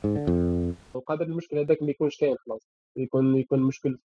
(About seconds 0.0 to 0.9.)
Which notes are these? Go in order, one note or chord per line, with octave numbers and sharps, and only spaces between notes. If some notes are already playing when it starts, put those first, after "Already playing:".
G#2
D3
F2